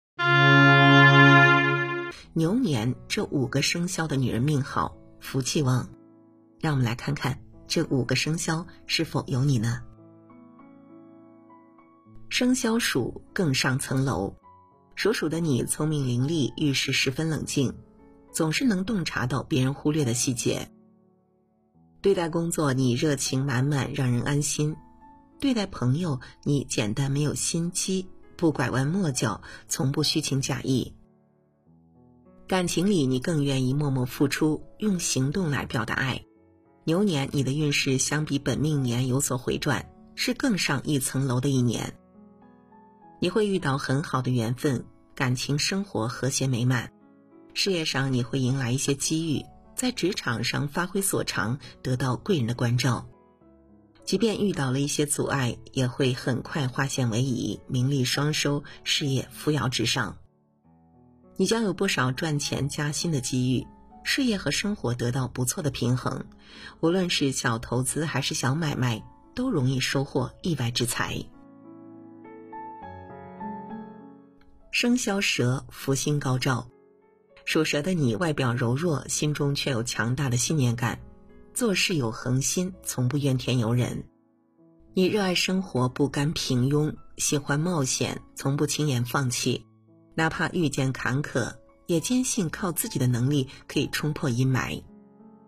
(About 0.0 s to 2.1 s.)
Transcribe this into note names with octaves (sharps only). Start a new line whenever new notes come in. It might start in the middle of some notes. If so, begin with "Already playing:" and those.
C#3 F4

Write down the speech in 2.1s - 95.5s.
牛年这五个生肖的女人命好，福气旺。让我们来看看这五个生肖是否有你呢？生肖鼠更上层楼，属鼠的你聪明伶俐，遇事十分冷静。总是能洞察到别人忽略的细节。对待工作，你热情满满，让人安心；对待朋友，你简单没有心机，不拐弯抹角，从不虚情假意。感情里，你更愿意默默付出，用行动来表达爱。牛年，你的运势相比本命年有所回转，是更上一层楼的一年。你会遇到很好的缘分，感情生活和谐美满。事业上你会迎来一些机遇，在职场上发挥所长，得到贵人的关照。即便遇到了一些阻碍，也会很快化险为夷，名利双收，事业扶摇直上。你将有不少赚钱加薪的机遇，事业和生活得到不错的平衡。无论是小投资还是小买卖，都容易收获意外之财。生肖蛇福星高照。属蛇的你，外表柔弱，心中却有强大的信念感，做事有恒心，从不怨天尤人。你热爱生活，不甘平庸，喜欢冒险，从不轻言放弃，哪怕遇见坎坷，也坚信靠自己的能力可以冲破阴霾。